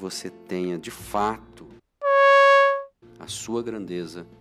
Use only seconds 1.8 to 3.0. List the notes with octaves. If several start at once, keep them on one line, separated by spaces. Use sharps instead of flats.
C#5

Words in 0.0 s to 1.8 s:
você tenha de fato